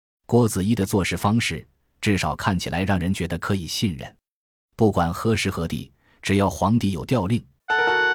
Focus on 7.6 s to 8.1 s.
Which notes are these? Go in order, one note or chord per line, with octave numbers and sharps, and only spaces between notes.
A4 F#5
A#4
F#4 A4